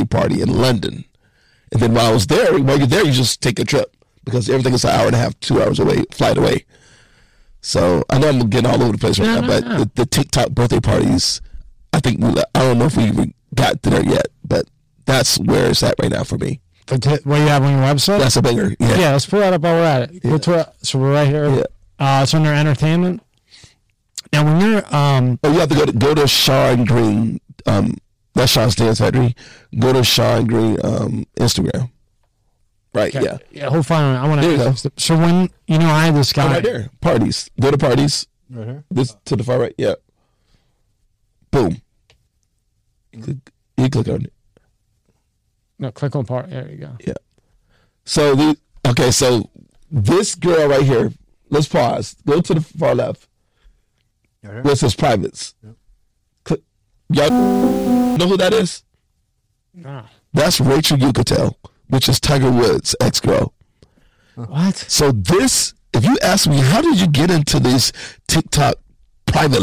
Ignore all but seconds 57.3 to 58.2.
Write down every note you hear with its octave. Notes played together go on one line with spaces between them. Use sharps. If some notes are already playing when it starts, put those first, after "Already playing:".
Already playing: B3
G3
C4
B3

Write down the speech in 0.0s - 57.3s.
party in London, and then while I was there, while you're there, you just take a trip because everything is an hour and a half, two hours away, flight away. So I know I'm getting all over the place right No, now, no, but no. The, the TikTok birthday parties, I think we, I don't know if we even got to there yet, but that's where it's at right now for me. The t- what you have on your website? That's a banger. Yeah. yeah, let's pull that up while we're at it. Go Yeah. to it. So we're right here. Yeah. Uh, it's under entertainment. Now, when you're um, Oh, you have to go to go to Sean Green. Um, that's Sean's dance factory. Go to Sean Green um, Instagram. Right. okay, Yeah. yeah, hold on. I want There you go. to. So when you know, I had this Oh, guy. right there. Parties. Go to parties. Right here. This to the far right. Yeah. Boom. You click, you click on it. No, click on part. There you go. Yeah. So the okay. So this girl right here. Let's pause. Go to the far left. Right here. Where it says privates. Click. Y'all